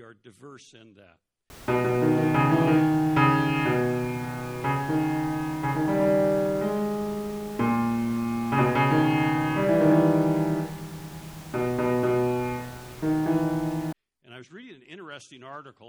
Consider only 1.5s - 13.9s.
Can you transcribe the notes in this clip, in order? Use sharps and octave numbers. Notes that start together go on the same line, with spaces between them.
B2
B2
D#3
D#3
C#3
E3
D#3
C#3
B2
C#3
D#3
C#3
D#3
G3
G3
G#3
A#2
C#3
B2
C#3
D#3
G3
E3
D#3
E3
B2
B2
B2
D#3
E3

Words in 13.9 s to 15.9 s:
And I was reading an interesting article.